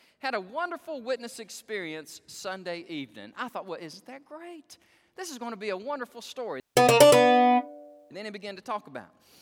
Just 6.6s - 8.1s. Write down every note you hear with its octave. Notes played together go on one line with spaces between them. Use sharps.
B3
A#3
D4
B3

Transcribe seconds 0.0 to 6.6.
Had a wonderful witness experience Sunday evening. I thought, well, isn't that great? This is going to be a wonderful story.